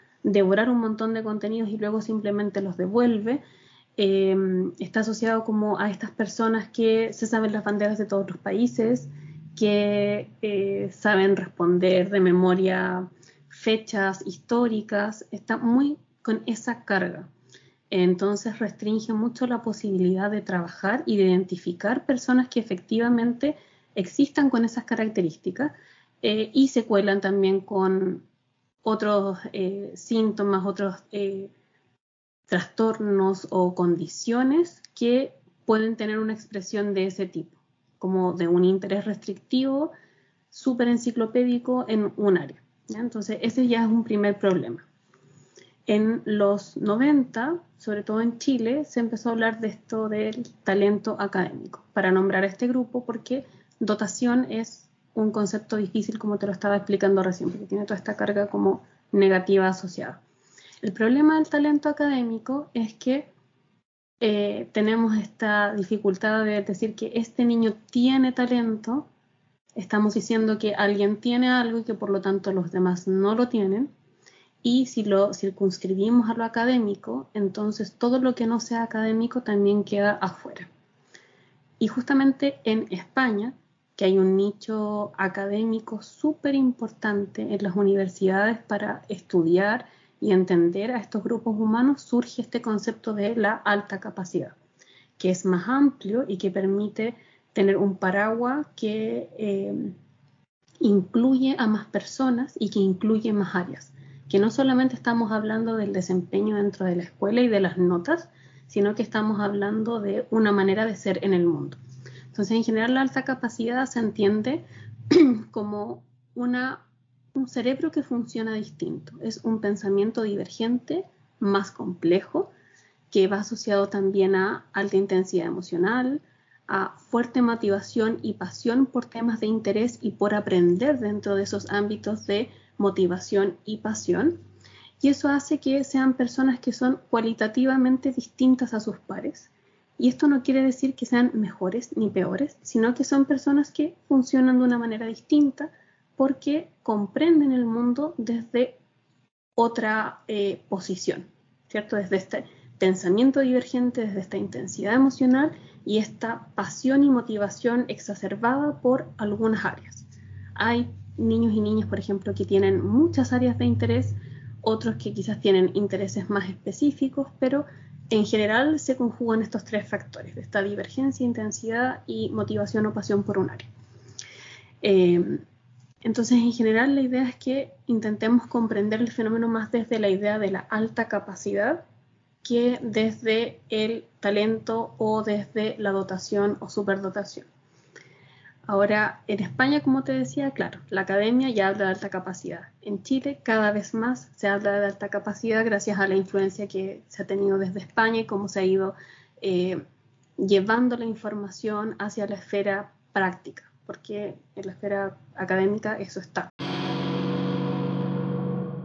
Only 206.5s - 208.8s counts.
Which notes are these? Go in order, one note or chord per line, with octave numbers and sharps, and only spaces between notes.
C#3 E3 F#3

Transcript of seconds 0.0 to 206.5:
devorar un montón de contenidos y luego simplemente los devuelve. Em, está asociado como a estas personas que se saben las banderas de todos los países, que eh, saben responder de memoria fechas históricas, está muy con esa carga. Entonces restringe mucho la posibilidad de trabajar y de identificar personas que efectivamente existan con esas características eh, y se cuelan también con otros eh, síntomas, otros eh, trastornos o condiciones que pueden tener una expresión de ese tipo, como de un interés restrictivo, súper enciclopédico en un área. Entonces, ese ya es un primer problema. En los 90, sobre todo en Chile, se empezó a hablar de esto del talento académico, para nombrar este grupo porque dotación es un concepto difícil, como te lo estaba explicando recién, porque tiene toda esta carga como negativa asociada. El problema del talento académico es que eh, tenemos esta dificultad de decir que este niño tiene talento estamos diciendo que alguien tiene algo y que por lo tanto los demás no lo tienen. Y si lo circunscribimos a lo académico, entonces todo lo que no sea académico también queda afuera. Y justamente en España, que hay un nicho académico súper importante en las universidades para estudiar y entender a estos grupos humanos, surge este concepto de la alta capacidad, que es más amplio y que permite tener un paraguas que eh, incluye a más personas y que incluye más áreas. Que no solamente estamos hablando del desempeño dentro de la escuela y de las notas, sino que estamos hablando de una manera de ser en el mundo. Entonces, en general, la alta capacidad se entiende como una, un cerebro que funciona distinto. Es un pensamiento divergente, más complejo, que va asociado también a alta intensidad emocional, a fuerte motivación y pasión por temas de interés y por aprender dentro de esos ámbitos de motivación y pasión. Y eso hace que sean personas que son cualitativamente distintas a sus pares. Y esto no quiere decir que sean mejores ni peores, sino que son personas que funcionan de una manera distinta porque comprenden el mundo desde otra eh, posición, ¿cierto? Desde este pensamiento divergente, desde esta intensidad emocional y esta pasión y motivación exacerbada por algunas áreas. Hay niños y niñas, por ejemplo, que tienen muchas áreas de interés, otros que quizás tienen intereses más específicos, pero en general se conjugan estos tres factores, esta divergencia, intensidad y motivación o pasión por un área. Eh, entonces, en general, la idea es que intentemos comprender el fenómeno más desde la idea de la alta capacidad que desde el talento o desde la dotación o superdotación. Ahora, en España, como te decía, claro, la academia ya habla de alta capacidad. En Chile, cada vez más se habla de alta capacidad gracias a la influencia que se ha tenido desde España y cómo se ha ido eh, llevando la información hacia la esfera práctica, porque en la esfera académica eso está.